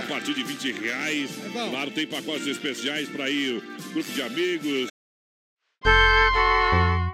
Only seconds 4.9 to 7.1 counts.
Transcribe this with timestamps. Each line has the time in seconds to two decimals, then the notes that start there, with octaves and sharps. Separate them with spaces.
5.85 F1 A4 C6 G6
6.34 F#4 A4
6.72 F2